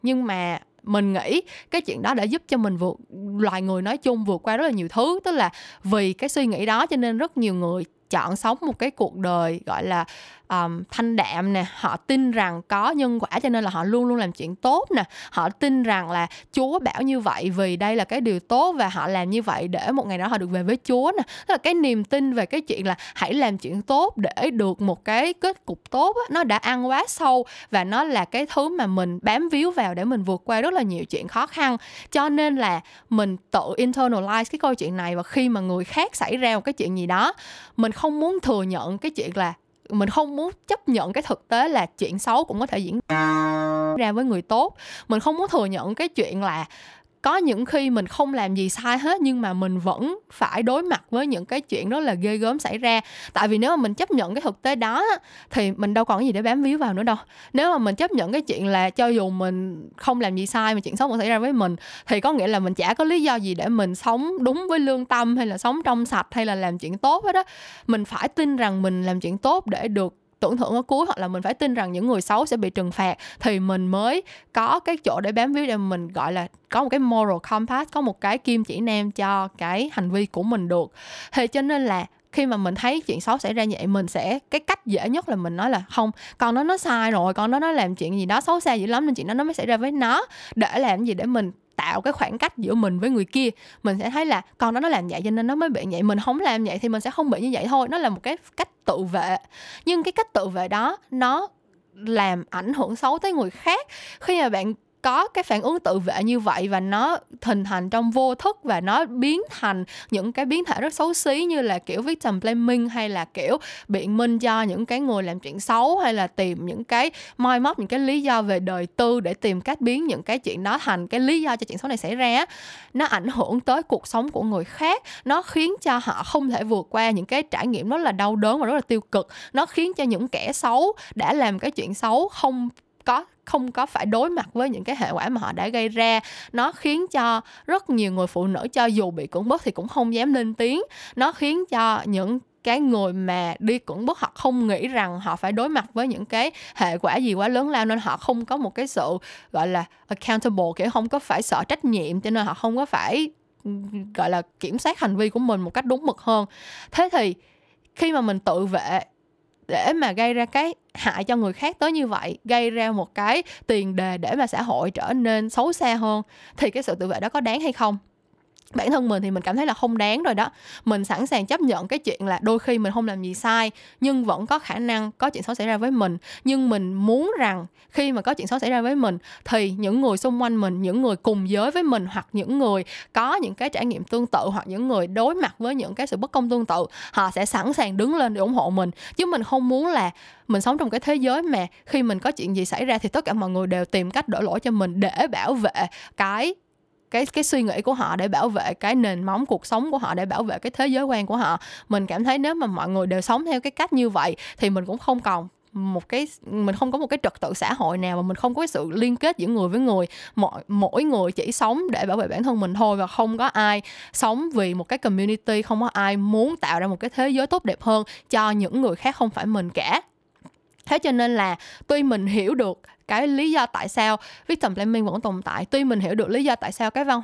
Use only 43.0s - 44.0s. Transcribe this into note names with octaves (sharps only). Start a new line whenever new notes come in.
D#3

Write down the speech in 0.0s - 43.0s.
Nhưng mà mình nghĩ cái chuyện đó đã giúp cho mình vượt, loài người nói chung vượt qua rất là nhiều thứ. Tức là vì cái suy nghĩ đó cho nên rất nhiều người chọn sống một cái cuộc đời gọi là um, thanh đạm nè họ tin rằng có nhân quả cho nên là họ luôn luôn làm chuyện tốt nè. Họ tin rằng là chúa bảo như vậy vì đây là cái điều tốt và họ làm như vậy để một ngày đó họ được về với chúa nè. Tức là cái niềm tin về cái chuyện là hãy làm chuyện tốt để được một cái kết cục tốt á, nó đã ăn quá sâu và nó là cái thứ mà mình bám víu vào để mình vượt qua rất là nhiều chuyện khó khăn. Cho nên là mình tự internalize cái câu chuyện này và khi mà người khác xảy ra một cái chuyện gì đó mình không muốn thừa nhận cái chuyện là mình không muốn chấp nhận cái thực tế là chuyện xấu cũng có thể diễn